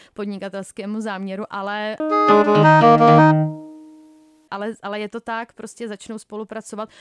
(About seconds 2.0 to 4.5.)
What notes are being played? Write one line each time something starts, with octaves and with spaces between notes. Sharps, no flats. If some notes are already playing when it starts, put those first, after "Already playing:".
Already playing: D#4
G#4
G#3 D4
G#3
D#3
D#4
D#3 A#3
A#3
D#3
D#4